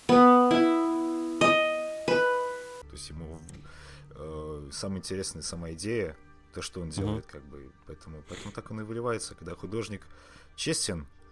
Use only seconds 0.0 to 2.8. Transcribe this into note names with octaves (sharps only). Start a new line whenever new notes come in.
B3
E4
D#5
B4